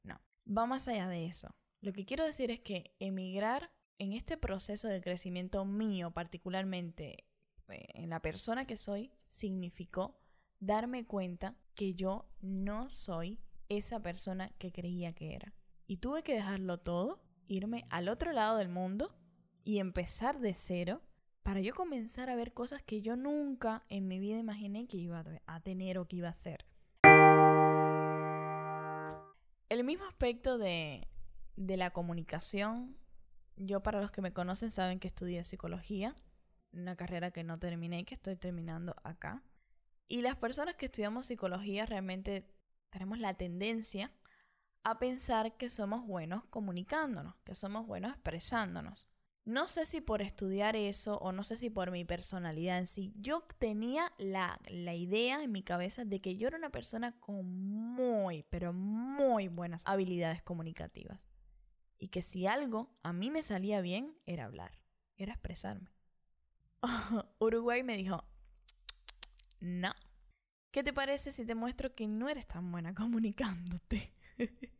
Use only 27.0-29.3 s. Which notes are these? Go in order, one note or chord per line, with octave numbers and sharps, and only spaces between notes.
D#3 G4 B6 D7